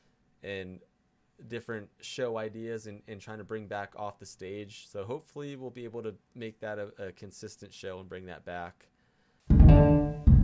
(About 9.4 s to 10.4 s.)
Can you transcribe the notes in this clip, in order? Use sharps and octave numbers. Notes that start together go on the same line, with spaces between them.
D3
D#3
D3
C#3